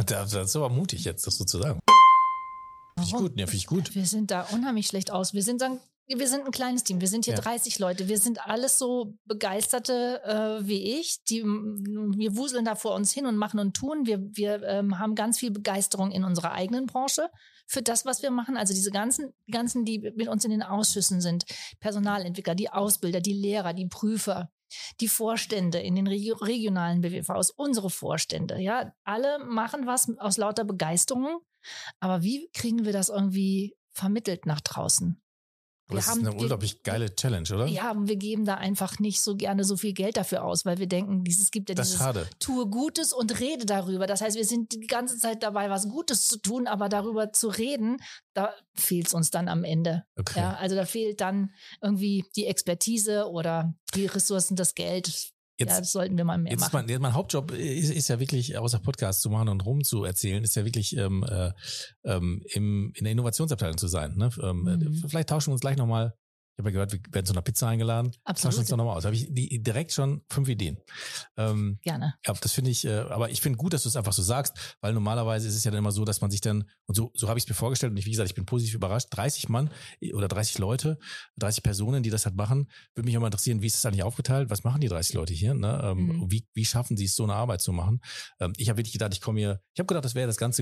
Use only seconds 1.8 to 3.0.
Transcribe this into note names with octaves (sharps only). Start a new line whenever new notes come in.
C6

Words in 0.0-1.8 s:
das ist aber mutig jetzt, das so zu sagen.